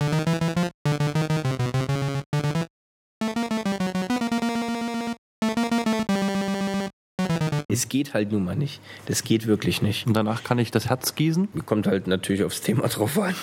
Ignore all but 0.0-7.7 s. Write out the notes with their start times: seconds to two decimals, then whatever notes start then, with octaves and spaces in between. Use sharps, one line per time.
0.01 D3
0.12 D#3
0.27 E3
0.42 E3
0.57 F3
0.86 D3
1.01 D3
1.15 D#3
1.30 D#3
1.45 C3
1.59 B2
1.74 C3
1.89 C#3
2.33 D3
2.44 D3
2.55 E3
3.21 A3
3.36 A#3
3.51 A3
3.66 G3
3.80 F#3
3.95 F#3
4.10 B3
4.21 A#3
4.31 A#3
4.42 A#3
5.42 A3
5.57 A#3
5.72 A#3
5.86 A3
6.09 G3
7.19 F#3
7.29 E3
7.41 D#3
7.52 D3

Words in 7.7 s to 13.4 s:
Es geht halt nun mal nicht. Das geht wirklich nicht. Und danach kann ich das Herz gießen? Kommt halt natürlich aufs Thema drauf an.